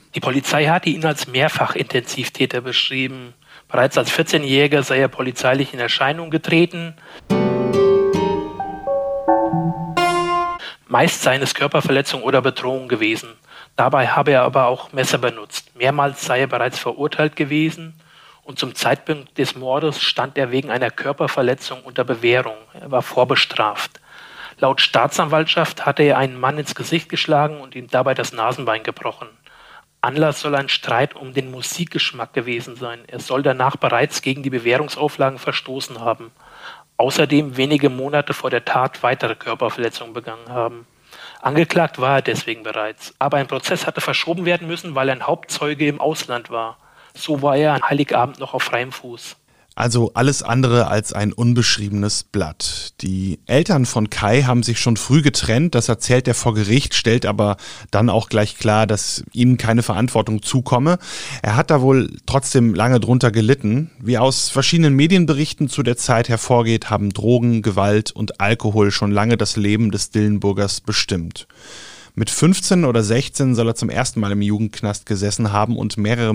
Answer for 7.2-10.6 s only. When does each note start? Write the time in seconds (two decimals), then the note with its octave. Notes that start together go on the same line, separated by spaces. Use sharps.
7.30 C3 G3 A3 B3 F#4
7.73 G4 C5 C#5
8.13 G3 D#4 G#4
8.60 G5
8.87 C#5
9.28 E4 C#5 F#5 G5 A5
9.53 E3
9.97 F4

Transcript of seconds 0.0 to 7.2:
Die Polizei hatte ihn als Mehrfachintensivtäter beschrieben. Bereits als 14-Jähriger sei er polizeilich in Erscheinung getreten,